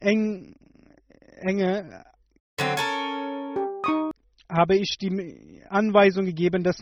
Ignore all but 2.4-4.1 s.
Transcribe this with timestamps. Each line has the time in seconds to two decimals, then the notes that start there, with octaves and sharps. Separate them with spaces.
2.59 D3 F#3 C4
2.77 C#4 A4 A#4
3.56 G4
3.84 D#4 C#6 D#6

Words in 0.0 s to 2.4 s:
Eng Enge